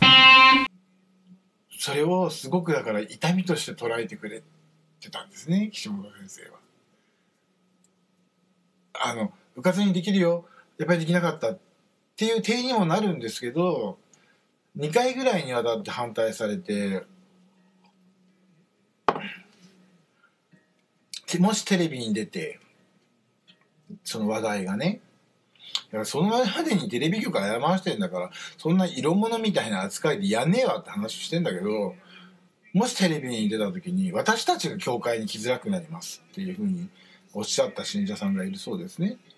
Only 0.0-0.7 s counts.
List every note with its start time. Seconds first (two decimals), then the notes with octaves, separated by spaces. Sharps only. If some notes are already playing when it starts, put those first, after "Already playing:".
0.02 C4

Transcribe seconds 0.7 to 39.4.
それをすごくだから痛みとして捉えてくれてたんですね岸本先生は。あの部活にできるよやっぱりできなかったっていう体にもなるんですけど 2回ぐらいにわたって反対されて もしテレビに出てその話題がねだからその前までにテレビ局謝らしてんだから、そんな色物みたいな扱いでやんねえわって話してんだけど、もしテレビに出た時に、私たちが教会に来づらくなりますっていうふうにおっしゃった信者さんがいるそうですね。